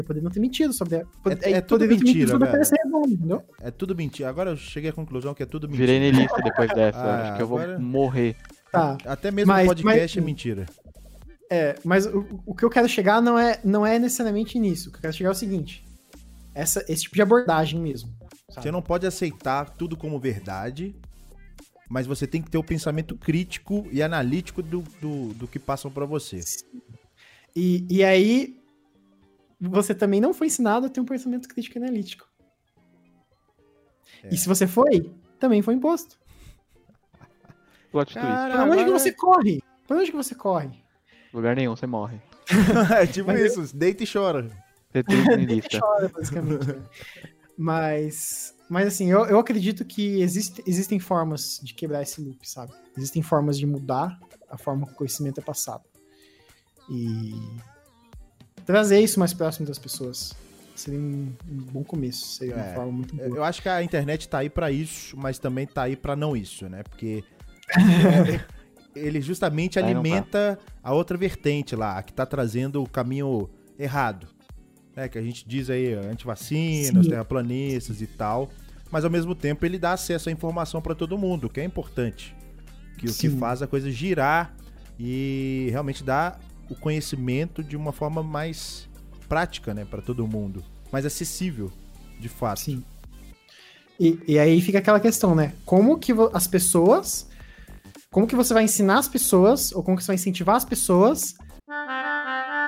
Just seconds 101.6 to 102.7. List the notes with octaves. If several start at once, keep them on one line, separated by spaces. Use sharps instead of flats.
D4
C4
D4
C4
D4